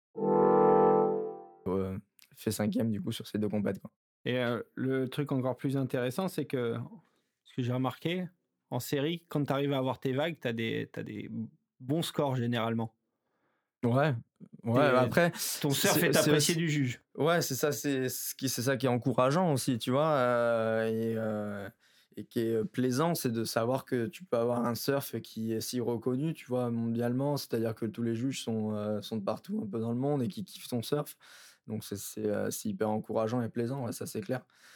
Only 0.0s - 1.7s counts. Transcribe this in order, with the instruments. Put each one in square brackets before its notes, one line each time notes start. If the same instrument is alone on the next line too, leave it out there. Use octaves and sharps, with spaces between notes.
[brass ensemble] D#3 G3 B3 F4 G4 A4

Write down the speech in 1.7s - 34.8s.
Fait cinquième, du coup, sur ces deux compètes. Et le truc encore plus intéressant, c'est que ce que j'ai remarqué en série, quand tu arrives à avoir tes vagues, tu as, as des bons scores généralement. Ouais, ouais. après, ton surf est, apprécié du juge. Ouais, c'est ça, c'est ce qui, c'est ça qui est encourageant aussi, tu vois, euh, et, euh, et, qui est plaisant, c'est de savoir que tu peux avoir un surf qui est si reconnu, tu vois, mondialement, c'est-à-dire que tous les juges sont euh, sont de partout, un peu dans le monde, et qui kiffent ton surf. Donc c'est c'est hyper encourageant et plaisant, ça c'est clair.